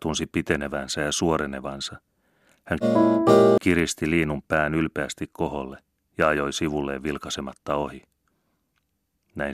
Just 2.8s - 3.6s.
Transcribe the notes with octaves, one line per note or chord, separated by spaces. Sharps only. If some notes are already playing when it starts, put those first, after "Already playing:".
Already playing: A#2 G#3 C#4
E4
A#2 G#3 C#4 G4